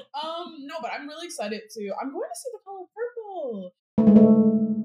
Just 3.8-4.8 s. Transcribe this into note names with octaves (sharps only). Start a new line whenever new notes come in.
A3
G#3
A3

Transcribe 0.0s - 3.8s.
um, no, but I'm really excited to. I'm going to see the color purple.